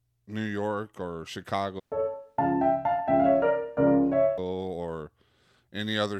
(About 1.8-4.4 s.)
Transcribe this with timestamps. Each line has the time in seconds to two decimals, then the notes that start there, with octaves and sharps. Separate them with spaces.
1.92 A4 C#5
2.38 C#2 C#3 F3 F5 A5
2.61 E5 G5
2.85 F5 A5
3.07 C#2 C#3 F3 E5 G5
3.20 F5
3.25 C#5 E5
3.42 A#4 D5
3.77 C#2 C#3 F3 A#4 D5
4.12 C#5 E5